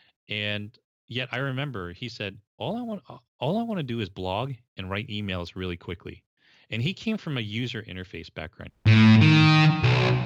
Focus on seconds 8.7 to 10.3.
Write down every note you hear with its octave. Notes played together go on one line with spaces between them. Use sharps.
A2
D#3
B1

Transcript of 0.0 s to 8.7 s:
And yet I remember he said, all I want, all I want to do is blog and write emails really quickly. And he came from a user interface background.